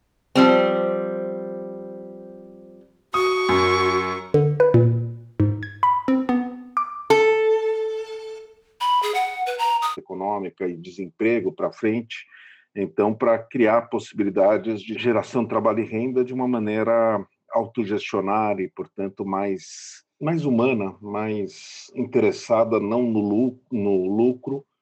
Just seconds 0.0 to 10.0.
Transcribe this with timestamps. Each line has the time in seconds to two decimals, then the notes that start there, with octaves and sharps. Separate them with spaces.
0.35 F3 G3 C4
3.14 F#4 C#6 D#6
3.49 F#2
4.34 D3
4.60 B4
4.74 A#2
5.40 G#2
5.63 G#6
5.83 B5
6.08 C4
6.29 B3
6.77 D6
7.10 A4
8.81 B5
9.02 G#4
9.14 F#5
9.46 B4
9.58 A#5
9.82 D#6